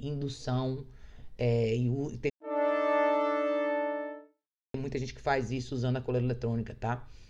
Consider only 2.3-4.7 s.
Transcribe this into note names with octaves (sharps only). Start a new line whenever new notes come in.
D4 D#4 A4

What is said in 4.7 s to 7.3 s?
muita gente que faz isso usando a coleira eletrônica, tá?